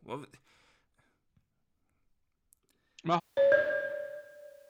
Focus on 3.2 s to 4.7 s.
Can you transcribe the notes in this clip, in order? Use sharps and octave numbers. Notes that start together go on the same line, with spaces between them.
C#5
D5